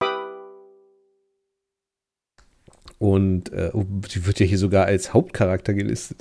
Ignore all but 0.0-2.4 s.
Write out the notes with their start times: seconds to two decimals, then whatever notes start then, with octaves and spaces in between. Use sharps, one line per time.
0.01 G4 B4 E5 B5 D6 D#6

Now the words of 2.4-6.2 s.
und äh, oh, sie wird ja hier sogar als Hauptcharakter gelistet.